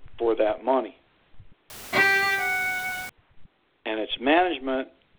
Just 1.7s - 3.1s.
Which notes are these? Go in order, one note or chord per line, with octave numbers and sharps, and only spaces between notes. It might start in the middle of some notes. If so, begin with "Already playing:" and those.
G4
F#5